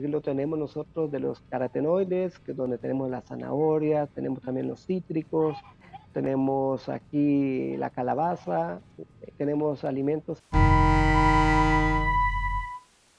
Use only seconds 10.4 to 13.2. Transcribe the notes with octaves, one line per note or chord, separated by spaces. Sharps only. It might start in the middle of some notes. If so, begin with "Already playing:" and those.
F1 G2 D#3 B5